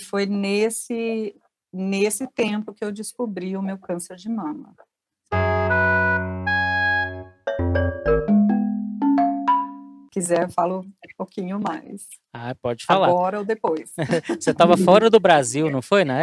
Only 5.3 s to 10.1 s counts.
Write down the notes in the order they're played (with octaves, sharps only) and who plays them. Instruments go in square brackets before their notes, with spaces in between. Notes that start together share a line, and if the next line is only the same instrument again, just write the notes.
[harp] F#2 [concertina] G#4
[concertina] B4
G#5
[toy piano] C#5 E5
[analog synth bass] F2 [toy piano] F4
[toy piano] G#4 C#5 D5
[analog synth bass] G#1 [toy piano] G#4 A#4 D5
[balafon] G#3
B3
C#4
F5
B5